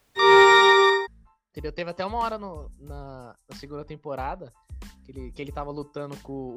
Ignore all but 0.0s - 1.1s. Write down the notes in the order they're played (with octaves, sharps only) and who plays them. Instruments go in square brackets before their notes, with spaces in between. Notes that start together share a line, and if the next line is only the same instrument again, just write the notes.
[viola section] G4 [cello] A#4 [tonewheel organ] D6 [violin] A#6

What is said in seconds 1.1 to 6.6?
Entendeu? Teve até uma hora no- na, na segunda temporada que ele, que ele tava lutando com.